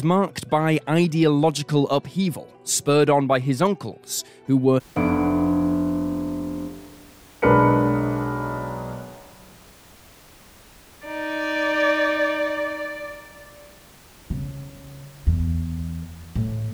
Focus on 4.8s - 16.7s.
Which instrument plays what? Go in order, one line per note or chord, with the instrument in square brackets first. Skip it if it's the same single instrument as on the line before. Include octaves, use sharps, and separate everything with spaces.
[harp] F1 B3 D4 D7
[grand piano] B1 G#3 D4 A#4 B4 C#7
[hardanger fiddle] D#4 [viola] D5
[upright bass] C#3
E2
A2